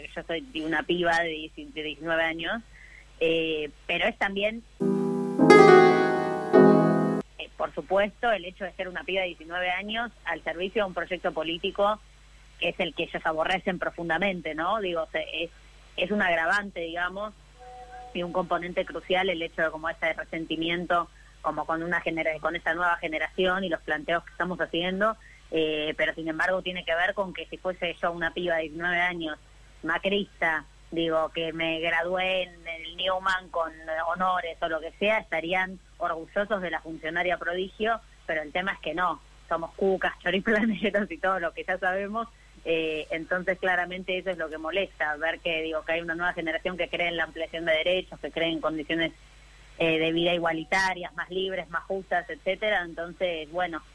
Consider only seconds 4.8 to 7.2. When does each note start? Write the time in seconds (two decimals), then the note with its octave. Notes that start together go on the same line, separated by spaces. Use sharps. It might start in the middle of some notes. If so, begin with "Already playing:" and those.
Already playing: E3 G3 B3 G4
5.39 E3 A3 C4 D#4
5.50 G#4
5.59 G4
5.68 F#4
6.53 E3 G#3 C4 E4 F#4 G#4